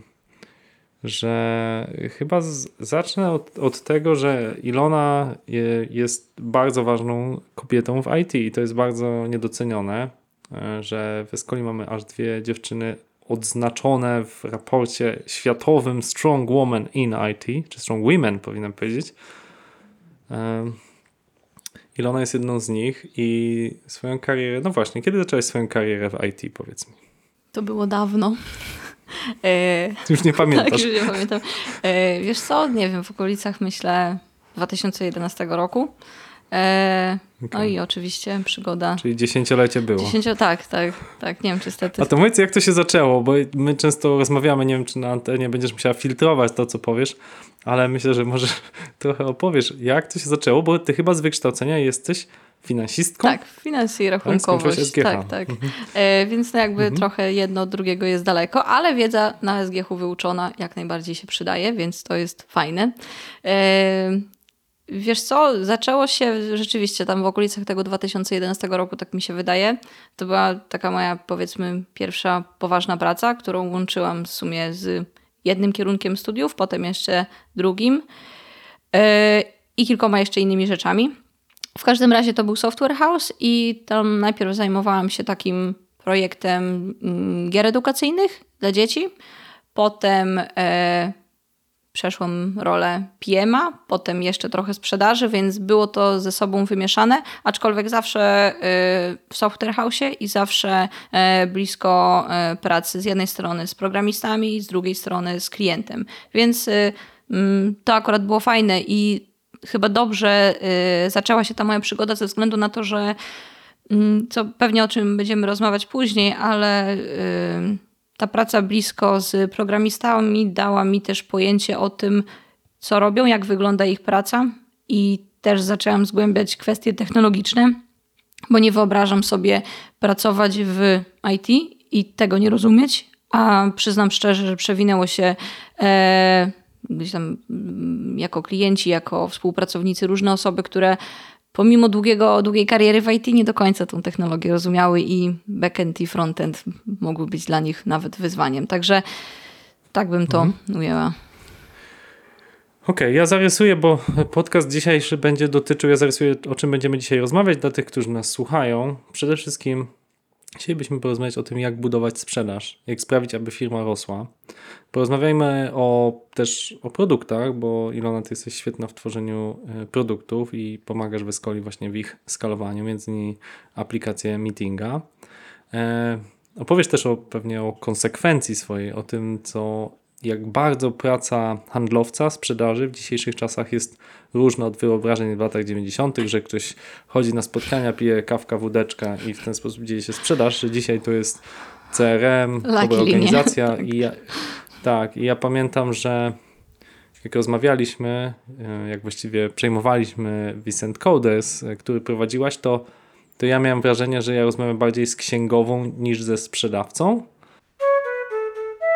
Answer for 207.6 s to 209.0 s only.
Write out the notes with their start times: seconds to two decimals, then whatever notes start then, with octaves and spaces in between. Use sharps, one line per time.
207.80 C#5
208.04 B4
208.30 A4
208.54 A4
208.80 E5